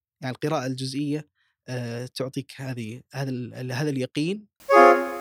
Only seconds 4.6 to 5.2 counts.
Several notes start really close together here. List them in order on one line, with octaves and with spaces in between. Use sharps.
C#5 G#4 F4 C4